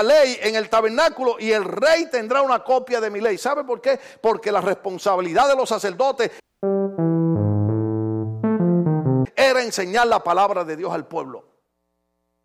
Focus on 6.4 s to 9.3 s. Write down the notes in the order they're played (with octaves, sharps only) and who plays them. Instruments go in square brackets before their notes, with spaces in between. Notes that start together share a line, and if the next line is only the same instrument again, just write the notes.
[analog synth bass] G3
E3
G#2
A2
A3
F3
D#3
C3